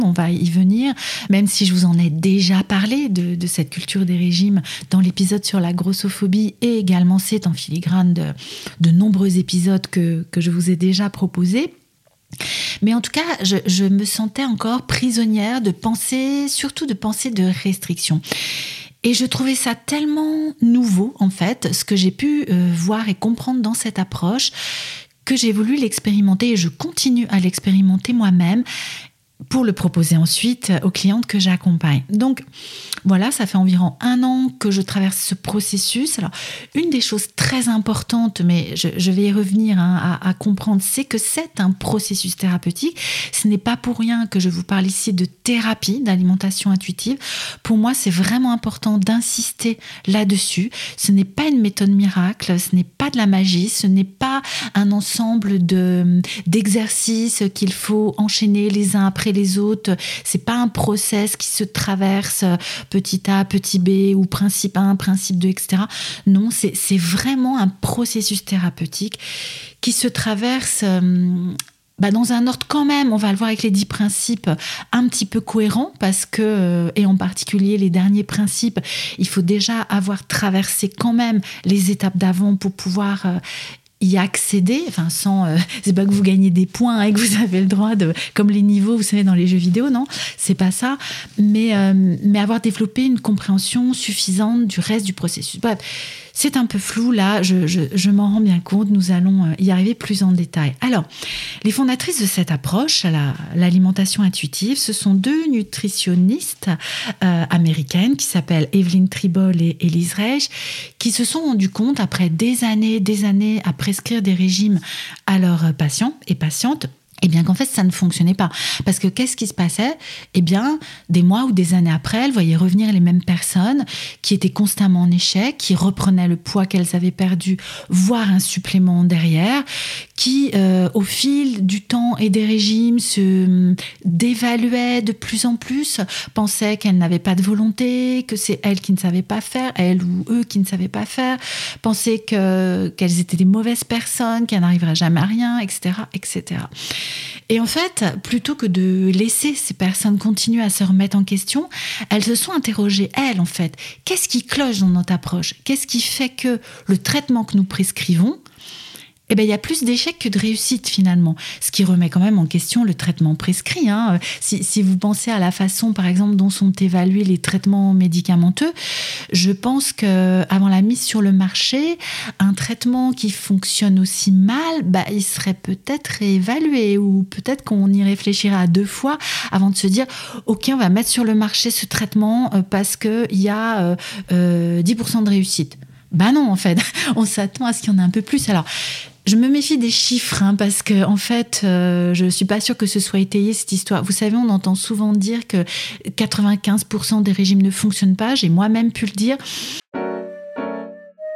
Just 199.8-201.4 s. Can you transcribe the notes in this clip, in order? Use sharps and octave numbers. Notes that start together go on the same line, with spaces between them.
F#3 A3 C#4 F#4 A#4 D5
F#3 A3 C#4 F#4 A#4
D#5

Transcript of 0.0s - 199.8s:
On va y venir, même si je vous en ai déjà parlé de, de cette culture des régimes dans l'épisode sur la grossophobie et également c'est en filigrane de, nombreux épisodes que, je vous ai déjà proposés. Mais en tout cas, je, me sentais encore prisonnière de pensée, surtout de pensée de restriction. Et je trouvais ça tellement nouveau, en fait, ce que j'ai pu euh, voir et comprendre dans cette approche, que j'ai voulu l'expérimenter et je continue à l'expérimenter moi-même pour le proposer ensuite aux clientes que j'accompagne. Donc voilà, ça fait environ un an que je traverse ce processus. Alors une des choses très importantes, mais je, vais y revenir hein, à, comprendre, c'est que c'est un processus thérapeutique. Ce n'est pas pour rien que je vous parle ici de thérapie d'alimentation intuitive. Pour moi, c'est vraiment important d'insister là-dessus. Ce n'est pas une méthode miracle, ce n'est pas de la magie, ce n'est pas un ensemble de d'exercices qu'il faut enchaîner les uns après les autres. C'est pas un process qui se traverse petit A, petit B ou principe 1, principe 2, etc. Non, c'est vraiment un processus thérapeutique qui se traverse euh, bah, dans un ordre quand même, on va le voir avec les dix principes, un petit peu cohérent parce que, euh, et en particulier les derniers principes, il faut déjà avoir traversé quand même les étapes d'avant pour pouvoir euh, y accéder, enfin sans, euh, c'est pas que vous gagnez des points et que vous avez le droit de, comme les niveaux, vous savez, dans les jeux vidéo, non, c'est pas ça, mais, euh, mais avoir développé une compréhension suffisante du reste du processus. Bref, c'est un peu flou là, je, m'en rends bien compte, nous allons euh, y arriver plus en détail. Alors, les fondatrices de cette approche, l'alimentation intuitive, ce sont deux nutritionnistes américaines qui s'appellent Evelyn Tribol et Elise Reich, qui se sont rendus compte après des années, des années à prescrire des régimes. À leurs patients et patientes eh bien qu'en fait ça ne fonctionnait pas. Parce que qu'est-ce qui se passait? Eh bien, des mois ou des années après, elles voyaient revenir les mêmes personnes qui étaient constamment en échec, qui reprenaient le poids qu'elles avaient perdu, voire un supplément derrière, qui euh, au fil du temps et des régimes se hum, dévaluaient de plus en plus, pensaient qu'elles n'avaient pas de volonté, que c'est elles qui ne savaient pas faire, elles ou eux qui ne savaient pas faire, pensaient que qu'elles étaient des mauvaises personnes, qu'elles n'arriveraient jamais à rien, etc., etc. Et en fait, plutôt que de laisser ces personnes continuer à se remettre en question, elles se sont interrogées, elles, en fait, qu'est-ce qui cloche dans notre approche? Qu'est-ce qui fait que le traitement que nous prescrivons, eh ben, il y a plus d'échecs que de réussites finalement, ce qui remet quand même en question le traitement prescrit. Hein. Si, vous pensez à la façon, par exemple, dont sont évalués les traitements médicamenteux, je pense que avant la mise sur le marché, un traitement qui fonctionne aussi mal, bah, il serait peut-être évalué ou peut-être qu'on y réfléchira deux fois avant de se dire, ok, on va mettre sur le marché ce traitement euh, parce qu'il y a 10% euh, euh, de réussite. Bah non, en fait, on s'attend à ce qu'il y en ait un peu plus. Alors, je me méfie des chiffres hein, parce que en fait, euh, je suis pas sûre que ce soit étayé cette histoire. Vous savez, on entend souvent dire que 95% des régimes ne fonctionnent pas. J'ai moi-même pu le dire.